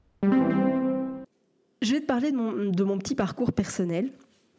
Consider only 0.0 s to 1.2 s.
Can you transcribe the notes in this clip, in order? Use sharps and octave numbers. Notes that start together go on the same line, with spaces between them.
G3
C4
E3
C4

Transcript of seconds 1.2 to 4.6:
je vais te parler de mon, de mon petit parcours personnel.